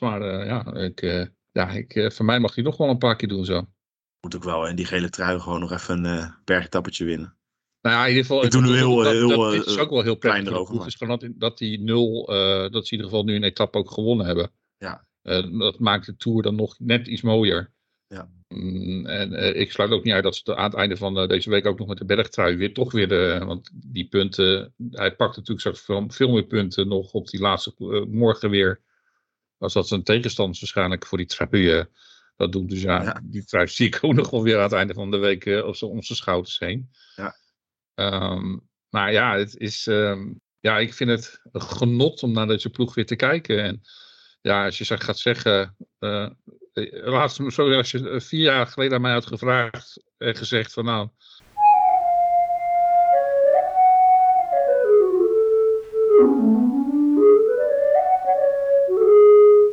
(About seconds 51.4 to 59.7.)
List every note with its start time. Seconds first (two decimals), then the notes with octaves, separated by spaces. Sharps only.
51.58 G#5
51.73 F#5
51.89 F5
52.51 F5
53.12 C#5
53.45 D5
53.54 F#5
53.65 F#5
54.37 F5
54.53 C#5
54.68 B4
54.84 G#4
54.99 F#4
55.10 F4
55.20 A4
55.31 A4
55.46 A4
55.92 A4
56.08 G#4
56.19 B3
56.23 C#4
56.39 A3
56.55 B3
56.71 C#4
56.86 D4
57.17 G#4
57.33 A4
57.48 B4
57.58 D5
57.69 C#5
57.79 D5
57.95 F#5
58.11 F#5
58.26 C#5
58.36 D5
58.42 C#5
58.88 F#4
58.97 A4
59.04 G#4